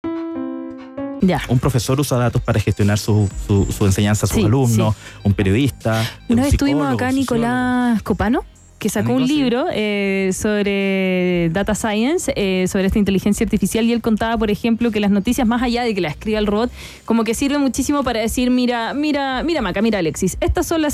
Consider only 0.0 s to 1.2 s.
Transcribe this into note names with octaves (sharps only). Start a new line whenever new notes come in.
E4
C4
C#4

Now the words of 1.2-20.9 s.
Ya. Un profesor usa datos para gestionar su, su, su enseñanza a sus Sí, alumnos, un periodista. Una un vez tuvimos psicólogo, acá. Nicolás Copano, que sacó un libro eh, sobre data science, eh, sobre esta inteligencia artificial, y él contaba, por ejemplo, que las noticias, más allá de que las escriba el robot, como que sirve muchísimo para decir, mira, mira, mira Maca, mira Alexis, estas son las